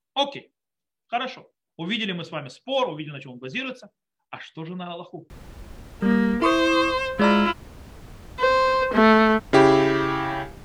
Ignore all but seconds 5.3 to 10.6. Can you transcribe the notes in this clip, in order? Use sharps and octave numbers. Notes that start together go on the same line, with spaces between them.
G3 A#3
E4 C5 C#6 D#6
G#3 E4 F4 D5 A#5
C5
A3
C#3 E4 G4